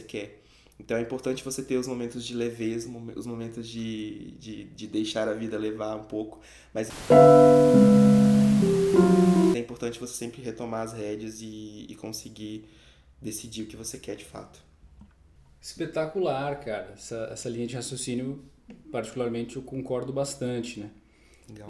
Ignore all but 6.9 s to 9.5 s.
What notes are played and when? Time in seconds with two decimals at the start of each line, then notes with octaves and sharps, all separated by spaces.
7.10 D3 B3 D4 B4 E5 F5
7.73 C#3 G#3 C4
8.60 F3 G4
8.94 F3 F#3 F4
9.36 E4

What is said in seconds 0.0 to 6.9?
quer. Então é importante você ter os momentos de leveza, os momentos de, de, de, deixar a vida levar um pouco, mas